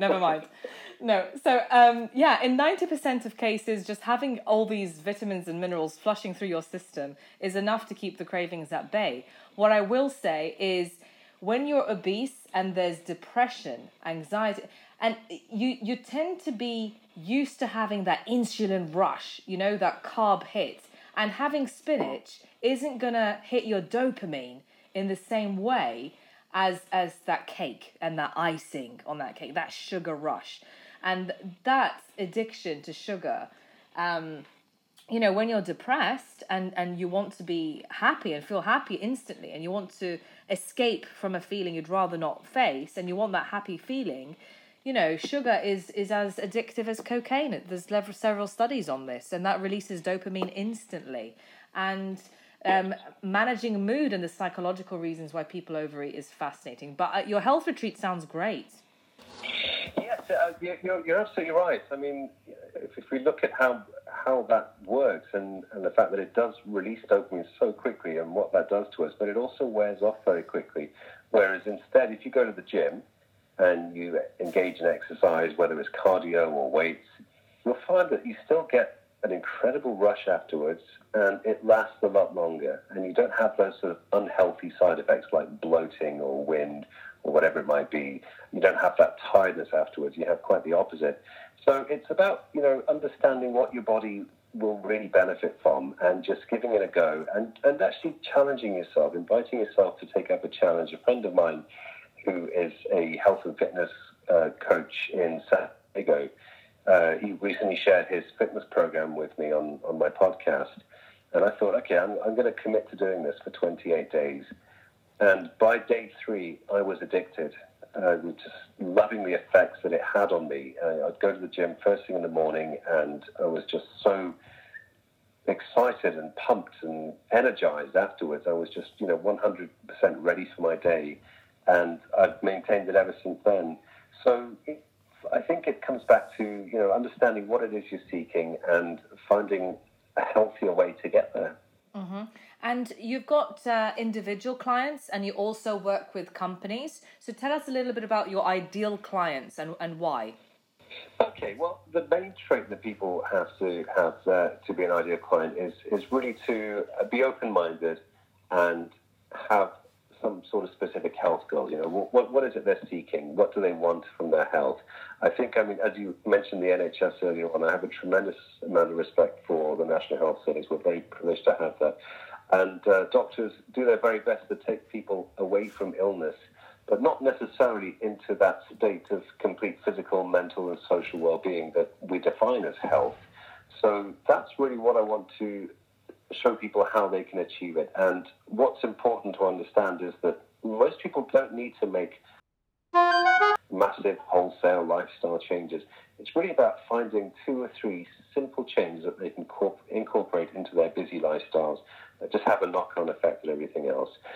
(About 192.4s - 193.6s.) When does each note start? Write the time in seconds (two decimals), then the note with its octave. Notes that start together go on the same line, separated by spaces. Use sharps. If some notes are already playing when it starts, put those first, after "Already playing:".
192.94 F4
193.11 G6
193.25 F#5
193.41 G#4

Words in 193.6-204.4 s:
massive wholesale lifestyle changes. It's really about finding two or three simple changes that they can incorporate into their busy lifestyles that just have a knock-on effect on everything else.